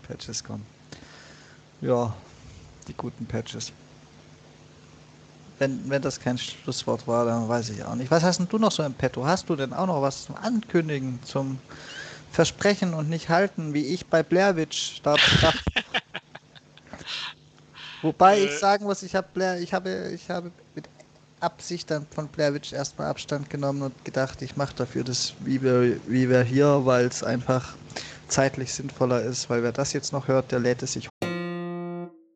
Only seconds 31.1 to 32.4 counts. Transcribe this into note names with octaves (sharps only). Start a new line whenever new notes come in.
F3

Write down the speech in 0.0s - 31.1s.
Patches kommen. Ja, die guten Patches. Wenn, wenn das kein Schlusswort war, dann weiß ich auch nicht. Was hast denn du noch so im Petto? Hast du denn auch noch was zum Ankündigen, zum Versprechen und nicht halten, wie ich bei Blair Witch Start Wobei äh, ich sagen muss, ich habe Blair, ich habe, ich habe mit Absicht dann von Blair Witch erstmal Abstand genommen und gedacht, ich mache dafür das wie wir, wie wir hier, weil es einfach zeitlich sinnvoller ist, weil wer das jetzt noch hört, der lädt es sich